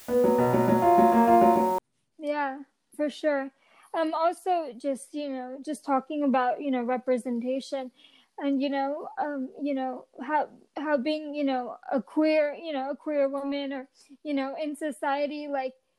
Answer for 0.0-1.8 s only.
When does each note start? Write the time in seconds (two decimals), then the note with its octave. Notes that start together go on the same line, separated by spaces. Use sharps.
0.08 B3
0.24 F#3
0.38 B2
0.53 F#3
0.68 F#3
0.82 F4
0.98 F#3
1.12 A#3
1.27 F4
1.41 F#3
1.56 F#3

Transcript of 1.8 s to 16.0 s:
yeah for sure um also just you know just talking about you know representation and you know um you know how how being you know a queer you know a queer woman or you know in society like